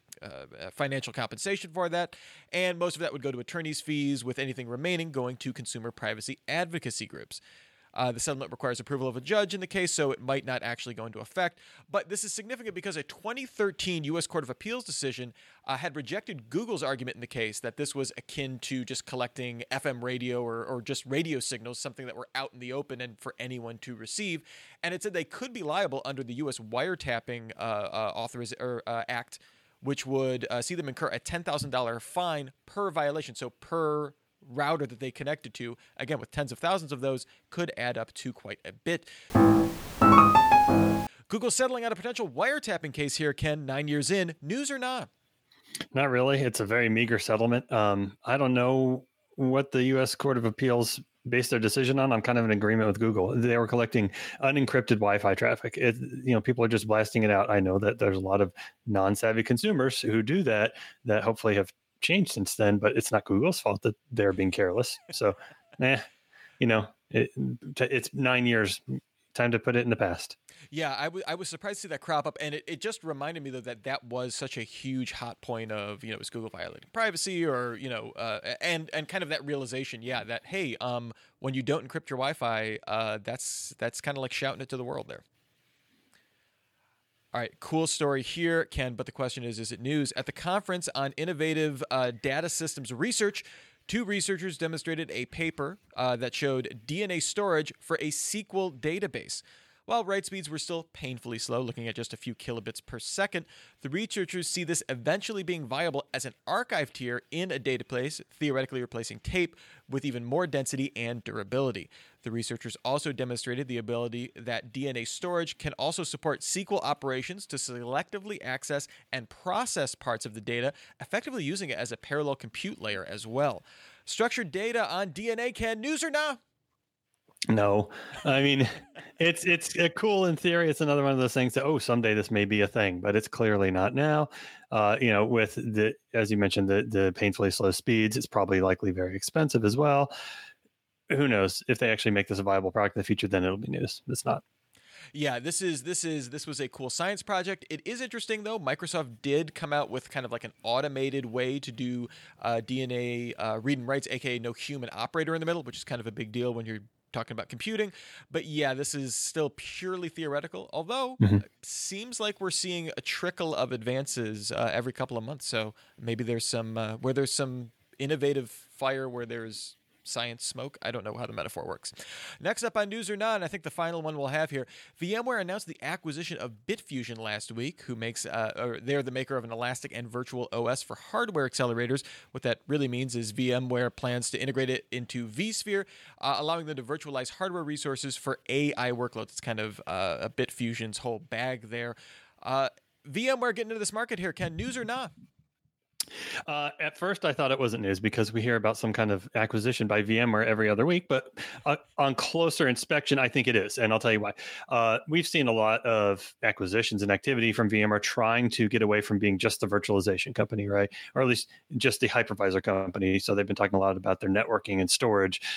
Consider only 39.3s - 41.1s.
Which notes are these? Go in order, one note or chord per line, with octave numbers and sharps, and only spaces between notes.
A1 G#2 E3
A1 G#2 E3 E6
C#6
D#6
A5
G#5
G#1 G#2 E3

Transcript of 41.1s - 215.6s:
Google settling on a potential wiretapping case here, Ken, nine years in. News or not? Not really. It's a very meager settlement. Um, I don't know what the U.S. Court of Appeals based their decision on. I'm kind of in agreement with Google. They were collecting unencrypted Wi-Fi traffic. It, you know, people are just blasting it out. I know that there's a lot of non-savvy consumers who do that. That hopefully have changed since then, but it's not Google's fault that they're being careless. So eh, you know, it, it's nine years. time to put it in the past. Yeah, I, w- I was surprised to see that crop up, and it, it just reminded me though that that was such a huge hot point of you know is Google violating privacy or you know uh, and and kind of that realization, yeah, that hey, um, when you don't encrypt your Wi-Fi, uh, that's that's kind of like shouting it to the world there. All right, cool story here, Ken. But the question is, is it news? At the conference on innovative uh, data systems research, Two researchers demonstrated a paper uh, that showed DNA storage for a SQL database. While write speeds were still painfully slow, looking at just a few kilobits per second, the researchers see this eventually being viable as an archive tier in a database, theoretically replacing tape with even more density and durability. The researchers also demonstrated the ability that DNA storage can also support SQL operations to selectively access and process parts of the data, effectively using it as a parallel compute layer as well. Structured data on DNA can news or not? No, I mean, it's it's uh, cool in theory. It's another one of those things that oh, someday this may be a thing, but it's clearly not now. Uh, you know, with the as you mentioned, the the painfully slow speeds, it's probably likely very expensive as well. Who knows if they actually make this a viable product in the future? Then it'll be news. It's not. Yeah, this is this is this was a cool science project. It is interesting though. Microsoft did come out with kind of like an automated way to do uh, DNA uh, read and writes, aka no human operator in the middle, which is kind of a big deal when you're talking about computing. But yeah, this is still purely theoretical, although mm-hmm. seems like we're seeing a trickle of advances uh, every couple of months. So maybe there's some uh, where there's some innovative fire where there's science smoke. I don't know how the metaphor works. Next up on News or None, I think the final one we'll have here. VMware announced the acquisition of Bitfusion last week, who makes, uh, or they're the maker of an elastic and virtual OS for hardware accelerators. What that really means is VMware plans to integrate it into vSphere, uh, allowing them to virtualize hardware resources for AI workloads. It's kind of uh, a Bitfusion's whole bag there. Uh, VMware getting into this market here, Ken. News or not? Uh, at first, I thought it wasn't news because we hear about some kind of acquisition by VMware every other week. But uh, on closer inspection, I think it is, and I'll tell you why. Uh, we've seen a lot of acquisitions and activity from VMware trying to get away from being just the virtualization company, right, or at least just the hypervisor company. So they've been talking a lot about their networking and storage